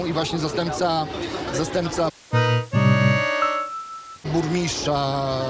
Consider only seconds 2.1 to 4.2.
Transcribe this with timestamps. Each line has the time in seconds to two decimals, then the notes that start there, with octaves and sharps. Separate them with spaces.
2.33 A#2 D#4 A#4 B4
2.73 A2 C3 G3 D4 D#4 C#5
3.42 E6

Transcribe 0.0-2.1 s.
i właśnie zastępca, zastępca